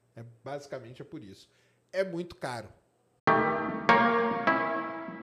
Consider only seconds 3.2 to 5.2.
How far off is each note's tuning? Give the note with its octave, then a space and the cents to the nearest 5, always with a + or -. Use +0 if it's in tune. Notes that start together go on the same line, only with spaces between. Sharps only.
D#3 +30 A3 +20 G4 +20
A#3 +0 C#5 -5 G5 +30
C#4 -25 E4 -10